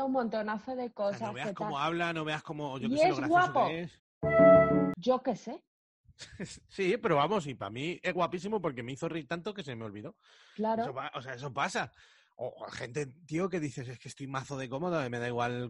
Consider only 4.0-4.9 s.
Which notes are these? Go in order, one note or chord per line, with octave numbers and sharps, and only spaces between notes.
D2 E5
D3 F#3 C#4
D2
D3 F#3 C#4